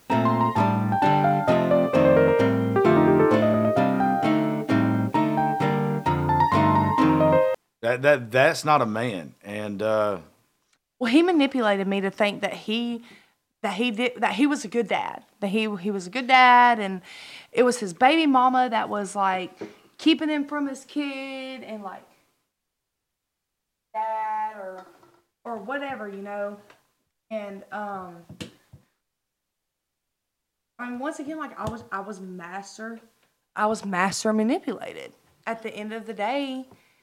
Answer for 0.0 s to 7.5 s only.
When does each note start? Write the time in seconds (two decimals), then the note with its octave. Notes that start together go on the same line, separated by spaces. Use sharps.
0.10 A#2 A3 C4 A#5
0.25 C6
0.41 A#5
0.55 A2 G3 D4 A5
0.92 G5
1.02 D3 G3 D4 A5
1.13 G5
1.24 F5
1.48 C3 F3 A3 C4 D#5
1.71 D5
1.93 F2 D#3 A3 C4 C5
2.05 C5
2.17 A#4
2.28 A#4
2.39 A2 G3 C4
2.76 G4
2.85 F2 D3 A3 F4
2.96 D#4
3.08 G4
3.19 A4
3.31 A2 A3 D4 C5
3.42 D#5
3.54 D#5
3.65 D#5
3.76 C3 G3 D4 F5
4.00 G5
4.23 D3 A3 D#4
4.69 A2 G3 C4 D#4
5.14 D3 A3 D#4 A#5
5.37 G5
5.60 D3 G3 A#3 D4
6.06 F2 D3 F3 A#5
6.29 A5
6.40 A#5
6.52 G2 D3 A3 D#4 C6
6.75 A#5
6.98 F2 D#3 A3 C4 D#4 C6
7.09 A#5
7.20 D#5
7.32 C5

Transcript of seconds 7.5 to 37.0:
That that that's not a man. And uh, Well, he manipulated me to think that he that he did that he was a good dad. That he he was a good dad and it was his baby mama that was like keeping him from his kid and like dad or or whatever, you know. And um I mean once again like I was I was master I was master manipulated. At the end of the day,